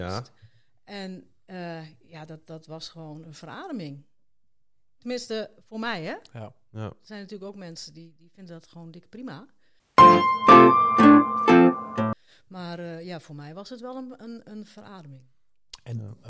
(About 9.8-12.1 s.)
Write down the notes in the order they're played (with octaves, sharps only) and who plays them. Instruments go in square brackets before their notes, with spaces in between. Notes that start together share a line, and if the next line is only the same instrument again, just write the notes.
[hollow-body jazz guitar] G2 F3 A3 [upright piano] C6
[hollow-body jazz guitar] C3 A3 F4 A4 [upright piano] D6
[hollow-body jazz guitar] A2 A3 D4
F3 C4 A4
A2